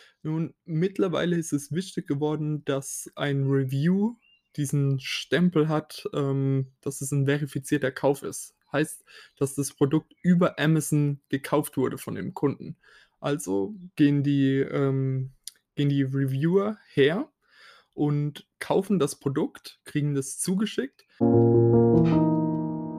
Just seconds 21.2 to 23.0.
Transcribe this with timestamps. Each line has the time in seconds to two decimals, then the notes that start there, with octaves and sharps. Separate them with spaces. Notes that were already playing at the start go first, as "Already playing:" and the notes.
Already playing: A#2 A#3 C#4
21.33 A#2
21.54 A#2
21.73 A#3
21.93 E3
22.12 D#4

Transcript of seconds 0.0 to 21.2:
Nun, mittlerweile ist es wichtig geworden, dass ein Review diesen Stempel hat, ähm, dass es ein verifizierter Kauf ist. Heißt, dass das Produkt über Amazon gekauft wurde von dem Kunden. Also gehen die, ähm, gehen die Reviewer her und kaufen das Produkt, kriegen das zugeschickt,